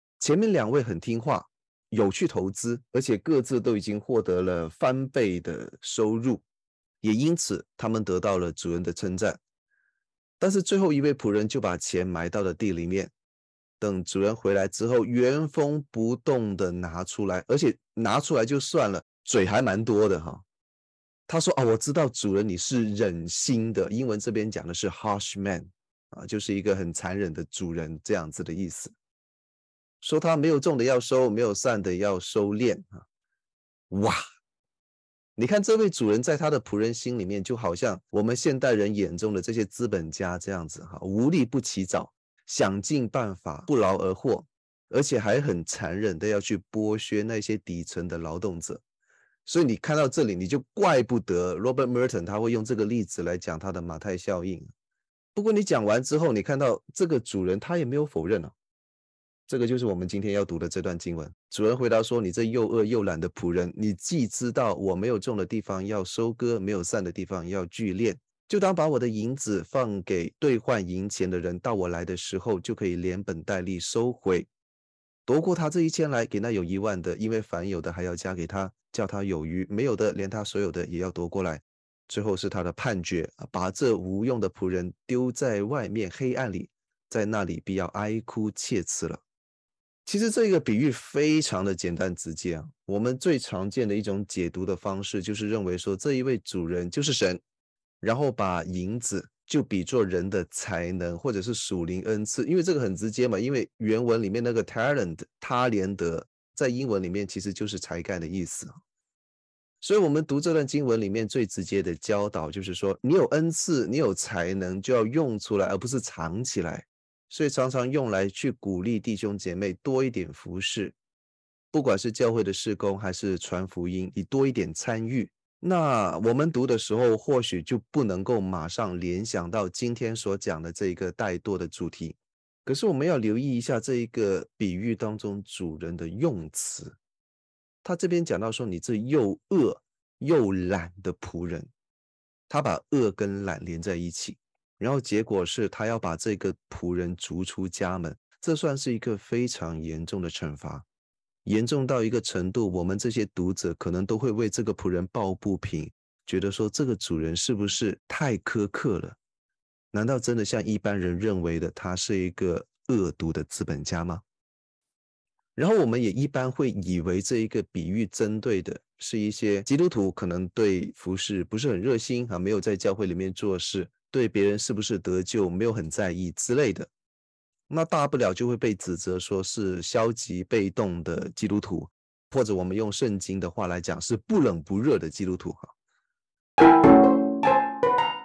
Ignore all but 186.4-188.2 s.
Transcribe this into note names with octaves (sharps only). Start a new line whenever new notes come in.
E4 A#4 G5 G#5
A3 C#4 E4 F#4 A4
C5
C5 G#5 A5
B4
A#5